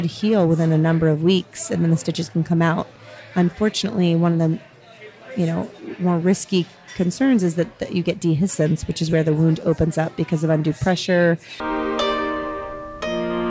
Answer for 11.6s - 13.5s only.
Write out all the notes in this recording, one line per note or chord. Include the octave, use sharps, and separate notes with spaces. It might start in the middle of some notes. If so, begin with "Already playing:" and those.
Already playing: A#3 D#4 G4 A#4 C5
D5
F3 A#3 F4 D#5